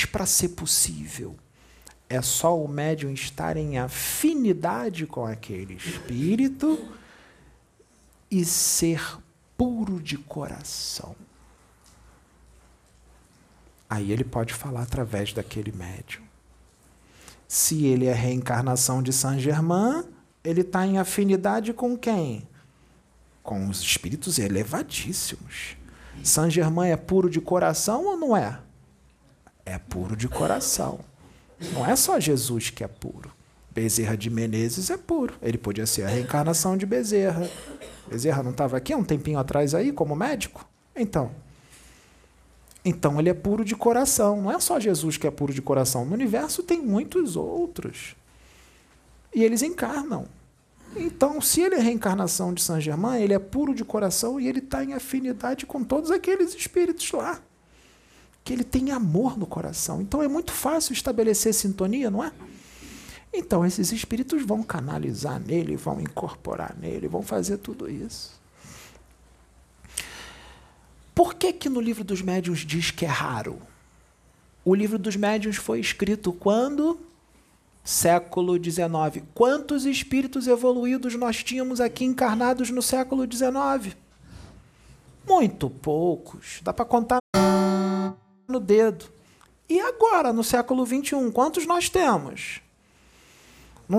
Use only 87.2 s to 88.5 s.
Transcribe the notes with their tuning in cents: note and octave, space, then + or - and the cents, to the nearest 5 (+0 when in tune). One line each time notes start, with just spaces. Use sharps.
G3 -25 D4 +10 F#4 +5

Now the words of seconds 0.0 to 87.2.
para ser possível? É só o médium estar em afinidade com aquele espírito e ser puro de coração. Aí ele pode falar através daquele médium. Se ele é reencarnação de Saint Germain, ele está em afinidade com quem? Com os espíritos elevadíssimos. Saint Germain é puro de coração ou não é? É puro de coração. Não é só Jesus que é puro. Bezerra de Menezes é puro. Ele podia ser a reencarnação de Bezerra. Bezerra não estava aqui um tempinho atrás aí como médico? Então, então ele é puro de coração. Não é só Jesus que é puro de coração. No universo tem muitos outros. E eles encarnam. Então, se ele é reencarnação de Saint Germain, ele é puro de coração e ele está em afinidade com todos aqueles espíritos lá. Que ele tem amor no coração. Então é muito fácil estabelecer sintonia, não é? Então esses espíritos vão canalizar nele, vão incorporar nele, vão fazer tudo isso. Por que, que no livro dos médiuns diz que é raro? O livro dos médiuns foi escrito quando? Século XIX. Quantos espíritos evoluídos nós tínhamos aqui encarnados no século XIX? Muito poucos. Dá para contar